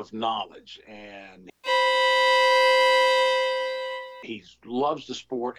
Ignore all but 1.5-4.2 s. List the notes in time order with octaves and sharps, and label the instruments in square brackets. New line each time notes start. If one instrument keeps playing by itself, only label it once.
[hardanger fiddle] C5 B5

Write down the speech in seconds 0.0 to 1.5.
of knowledge and